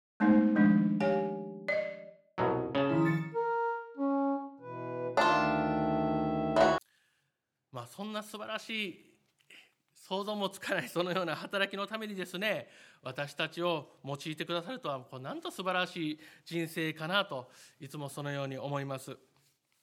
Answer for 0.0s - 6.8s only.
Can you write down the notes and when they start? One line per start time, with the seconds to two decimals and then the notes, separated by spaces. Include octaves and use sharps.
0.20 G#3 A3 B3 D#4 C5
0.55 D#3 F3 G#3 D4
1.01 G4 C#5 F5 G#5
1.68 D5 D#5
2.38 C2 B2 F#3
2.75 C#3 A5
2.89 D#3 F3 E4
3.05 A6 C#7
3.34 A#4
3.97 C#4
4.60 B2 E3 B4
5.17 D2 D#3 D4 F4 E5
6.56 E3 F#4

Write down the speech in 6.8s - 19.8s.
まあ、そんな素晴らしい想像もつかないそのような働きのためにですね私たちを用いてくださるとはこうなんと素晴らしい人生かなといつもそのように思います